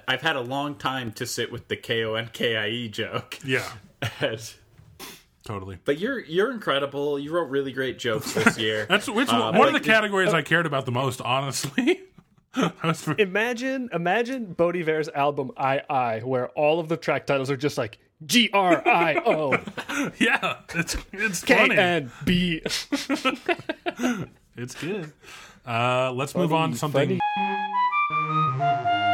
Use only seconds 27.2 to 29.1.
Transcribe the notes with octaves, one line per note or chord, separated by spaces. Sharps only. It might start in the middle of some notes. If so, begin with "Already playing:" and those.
Already playing: G#5
G3
B5
D6
D#3 D6
D#6
C3
D3 F5
B2
G#2 F5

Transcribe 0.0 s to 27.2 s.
I've had a long time to sit with the KO and KIE joke. Yeah, And- totally. but you're you're incredible. You wrote really great jokes this year. That's which Um, one of the categories I cared about the most, honestly. For- Imagine, imagine Bon Iver's album "I I," where all of the track titles are just like G R I O yeah, it's it's K funny. N B. It's good. Uh, let's move on to something funny.